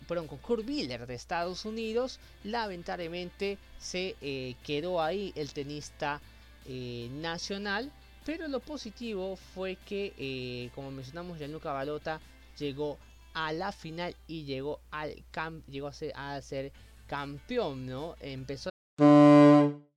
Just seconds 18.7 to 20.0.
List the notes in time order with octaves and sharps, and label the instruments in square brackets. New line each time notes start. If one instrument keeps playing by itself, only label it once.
[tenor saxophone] D3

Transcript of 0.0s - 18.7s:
perdón, con Kurt Willer de Estados Unidos. Lamentablemente se quedó ahí el tenista nacional pero lo positivo fue que, eh, como mencionamos, Gianluca Balota llegó a la final y llegó, al llegó a, ser, a ser campeón, ¿no? Empezó